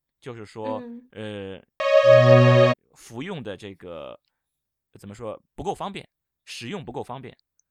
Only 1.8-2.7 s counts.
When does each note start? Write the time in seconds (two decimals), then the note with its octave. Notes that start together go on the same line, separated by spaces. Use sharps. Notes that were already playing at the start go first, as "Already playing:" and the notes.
Already playing: C#5 D#5
2.02 B2